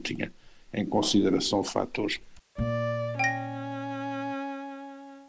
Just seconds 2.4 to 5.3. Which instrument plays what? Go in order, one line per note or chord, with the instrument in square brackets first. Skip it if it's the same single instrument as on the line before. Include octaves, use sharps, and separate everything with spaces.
[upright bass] A#2 A#3 [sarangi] D5
[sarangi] C#4 [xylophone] G5 A#6